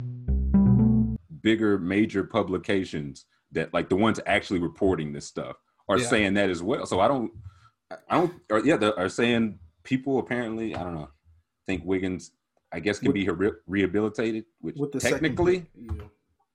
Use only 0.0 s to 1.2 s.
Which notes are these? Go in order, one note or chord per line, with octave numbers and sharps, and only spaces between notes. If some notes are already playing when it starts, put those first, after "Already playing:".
Already playing: B2
C2
G3
B2
A3